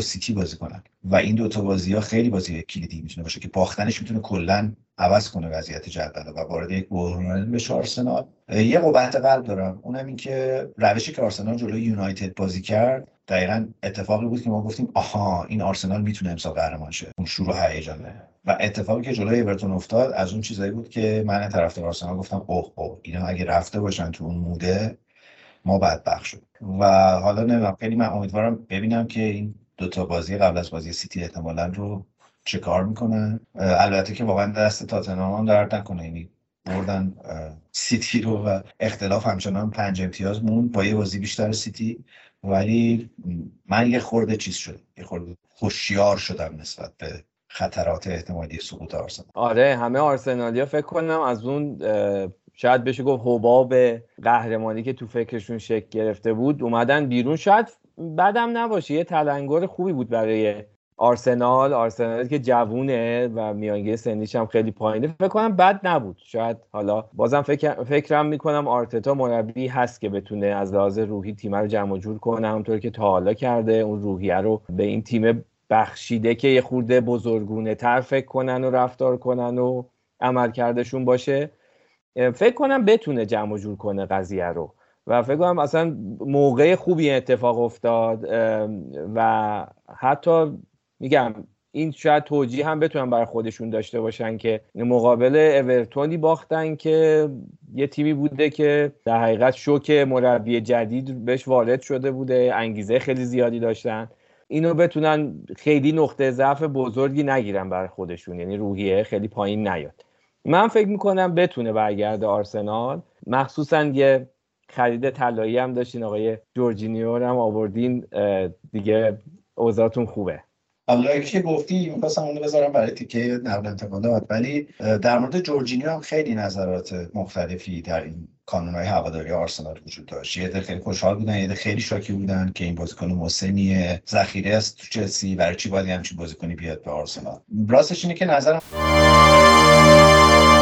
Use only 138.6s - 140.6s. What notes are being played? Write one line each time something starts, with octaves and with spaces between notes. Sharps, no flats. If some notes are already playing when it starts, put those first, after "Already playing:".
D#2 D5 C6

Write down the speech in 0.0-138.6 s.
سیتی بازی کنن. و این دوتا بازی ها خیلی بازی کلیدی می‌تونه باشه که باختنش می‌تونه کلا عوض کنه وضعیت جدول و وارد یک بحران بشه آرسنال. یه قبحت قلب دارم اونم این که روشی که آرسنال جلوی یونایتد بازی کرد دقیقا اتفاقی بود که ما گفتیم آها این آرسنال می‌تونه امسال قهرمان شه. اون شروع هیجانه. و اتفاقی که جلوی اورتون افتاد از اون چیزایی بود که من طرفدار آرسنال گفتم اوه اوه اینا اگه رفته باشن تو اون موده ما بدبخت شد. و حالا نمی‌دونم خیلی من امیدوارم ببینم که این دوتا بازی قبل از بازی سیتی احتمالا رو چه کار می‌کنن. البته که واقعا دست تاتنهام هم درد نکنه. یعنی بردن سیتی رو و اختلاف همچنان پنج امتیاز مون با یه بازی بیشتر سیتی. ولی من یه خورده چیز شدم یه خورده خوشیار شدم نسبت به خطرات احتمالی سقوط آرسنال. آره همه آرسنالیا فکر کنم از اون شاید بشه گفت حباب قهرمانی که تو فکرشون شکل گرفته بود اومدن بیرون. شاید بدم نباشه یه تلنگر خوبی بود برای آرسنال. آرسنال که جوونه و میانگین سنیش هم خیلی پایینه. فکر کنم بد نبود. شاید حالا بازم فکر فکرم می‌کنم آرتتا مربی هست که بتونه از لحاظ روحی تیم رو جمع جور کنه. همونطور که تا حالا کرده اون روحیه رو به این تیم بخشیده که یه خورده بزرگونه تر فکر کنن و رفتار کنن و عمل کردشون باشه فکر کنم بتونه جمع جور کنه قضیه رو. و فکر کنم اصلا موقع خوبی اتفاق افتاد و حتی میگم این شاید توجیه هم بتونن برای خودشون داشته باشن که مقابل اورتونی باختن که یه تیمی بوده که در حقیقت شوک مربی جدید بهش وارد شده بوده انگیزه خیلی زیادی داشتن. اینو بتونن خیلی نقطه ضعف بزرگی نگیرن برای خودشون. یعنی روحیه خیلی پایین نیاد. من فکر می‌کنم بتونه برگرده آرسنال. مخصوصا یه خرید طلایی هم داشتین. آقای جورجینیو هم آوردین دیگه اوضاعتون خوبه. حالا که گفتی می‌خواستم اونو بذارم برای تیکه نقل انتقالات ولی در مورد جورجینیو هم خیلی نظرات مختلفی در این کانون های هواداری آرسنال وجود داشت. یه ده خیلی خوشحال بودن یه ده خیلی شاکی بودن که این بازیکن مسنیه ذخیره است تو چلسی برای چی باید همچین بازیکنی بیاد به آرسنال؟ راستش اینه که نظر